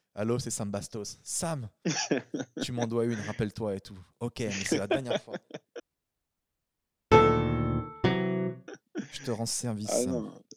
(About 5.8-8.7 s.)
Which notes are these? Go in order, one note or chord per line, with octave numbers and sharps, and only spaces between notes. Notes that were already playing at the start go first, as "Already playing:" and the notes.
D2 A#2 D#3 A4
C3 E3 F#3